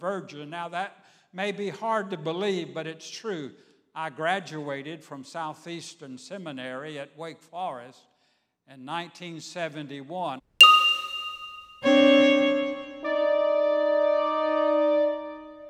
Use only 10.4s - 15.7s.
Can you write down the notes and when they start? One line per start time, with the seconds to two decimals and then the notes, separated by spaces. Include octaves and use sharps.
10.61 D#6 F7
11.84 C4 D4 C#5
13.04 D#4 D5